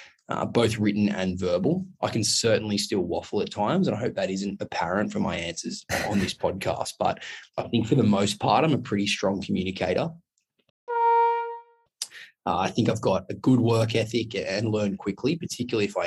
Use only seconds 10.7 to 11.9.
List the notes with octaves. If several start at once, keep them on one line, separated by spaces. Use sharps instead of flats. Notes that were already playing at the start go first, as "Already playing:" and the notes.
A#4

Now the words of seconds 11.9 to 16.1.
Uh, I think I've got a good work ethic and learn quickly, particularly if I